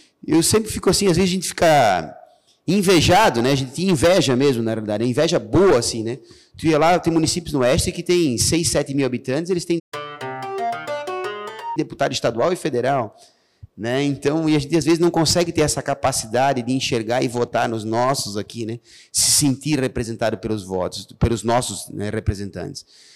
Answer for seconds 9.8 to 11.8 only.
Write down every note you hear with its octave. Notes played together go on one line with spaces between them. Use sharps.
D3
C3
G4
A#3
D#3
D4
F#4
G#3
A3
A#5